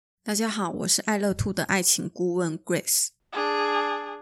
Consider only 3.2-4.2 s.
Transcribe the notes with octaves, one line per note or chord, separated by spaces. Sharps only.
D4 G#4